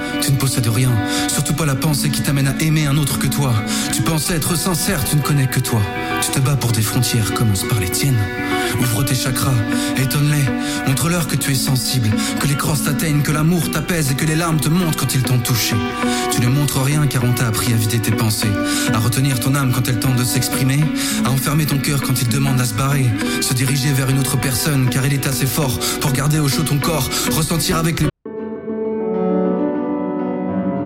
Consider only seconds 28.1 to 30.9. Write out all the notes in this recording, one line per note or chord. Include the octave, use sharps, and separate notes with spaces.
A3
A3
A3
A3
A3
F#3
F#3
D4
B3
D4
B3
F#3
F#3
B3
F#3
G2
C#3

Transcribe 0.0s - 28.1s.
tu ne possèdes rien. Surtout pas la pensée qui t'amène à aimer un autre que toi. Tu pensais être sincère, tu ne connais que toi. Tu te bats pour des frontières, commence par les tiennes. Ouvre tes chakras, étonne-les, montre-leur que tu es sensible, que les crosses t'atteignent, que l'amour t'apaise et que les larmes te montent quand ils t'ont touché. Tu ne montres rien car on t'a appris à vider tes pensées, à retenir ton âme quand elle tente de s'exprimer, à enfermer ton cœur quand il demande à se barrer, se diriger vers une autre personne car il est assez fort pour garder au chaud ton corps, ressentir avec les